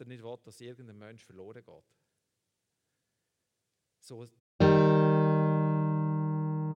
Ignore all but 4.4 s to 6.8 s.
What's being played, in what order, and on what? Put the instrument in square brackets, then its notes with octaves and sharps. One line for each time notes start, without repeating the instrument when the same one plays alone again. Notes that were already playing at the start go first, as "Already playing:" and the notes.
[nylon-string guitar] D#3 G3